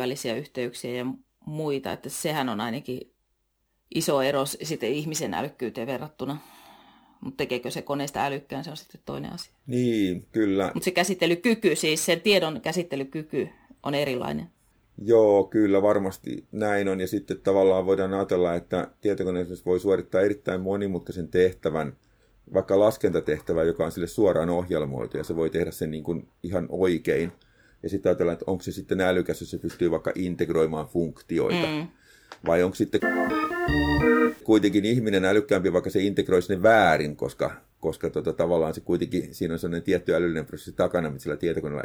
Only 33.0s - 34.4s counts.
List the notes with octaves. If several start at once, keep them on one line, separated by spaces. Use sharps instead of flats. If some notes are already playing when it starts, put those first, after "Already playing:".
A3 C4 F4
D#4 A4 D#6
F4
D2 D3 A#5
B3 D#4 A#4